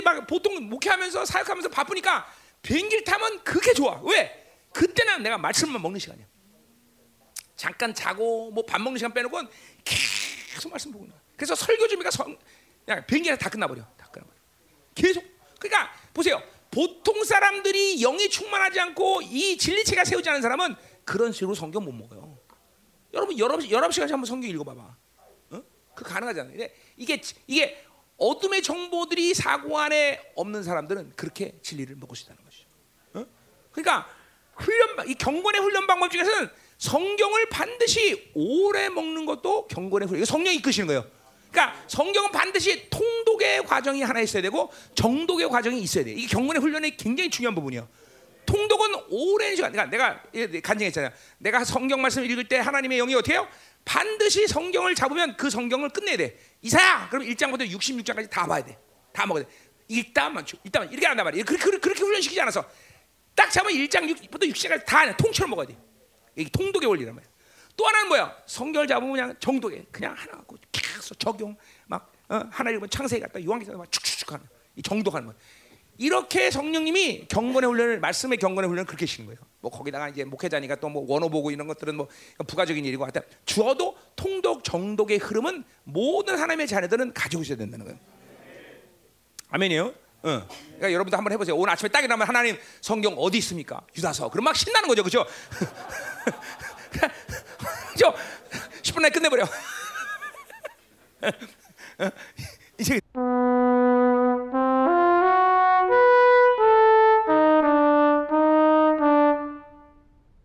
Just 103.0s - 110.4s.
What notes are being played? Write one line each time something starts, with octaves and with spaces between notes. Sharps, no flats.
B3
C4
F4
F#4
B4
A4
D#4
D4
D#4
D4